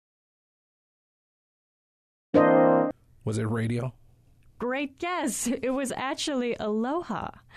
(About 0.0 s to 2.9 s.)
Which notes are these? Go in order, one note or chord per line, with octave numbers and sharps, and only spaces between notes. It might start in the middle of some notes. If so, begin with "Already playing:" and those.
E3 A#3 C4 D4 C5 D#5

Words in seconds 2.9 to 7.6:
Was it radio? Great guess. It was actually aloha.